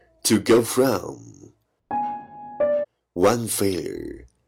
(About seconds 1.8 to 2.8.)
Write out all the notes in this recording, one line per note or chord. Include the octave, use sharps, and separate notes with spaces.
G#5
D5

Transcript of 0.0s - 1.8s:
to go from